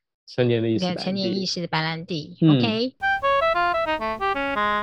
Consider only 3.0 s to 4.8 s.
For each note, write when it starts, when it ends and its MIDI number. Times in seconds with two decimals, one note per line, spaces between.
3.02 3.15 79
3.23 3.39 73
3.41 3.51 76
3.54 3.71 65
3.74 3.84 76
3.86 3.95 63
4.00 4.14 57
4.20 4.34 67
4.35 4.54 61
4.56 4.80 56